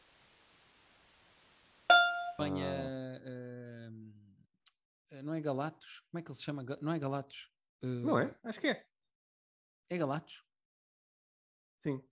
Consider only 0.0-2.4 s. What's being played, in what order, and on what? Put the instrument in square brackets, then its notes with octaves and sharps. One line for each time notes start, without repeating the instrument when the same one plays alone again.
[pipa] F5